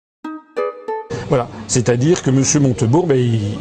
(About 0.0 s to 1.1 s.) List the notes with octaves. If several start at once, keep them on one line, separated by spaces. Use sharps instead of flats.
D#4
G#4 B4 D5
A4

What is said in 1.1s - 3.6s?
Voilà. C'est-à-dire que M. Montebourg, ben, il,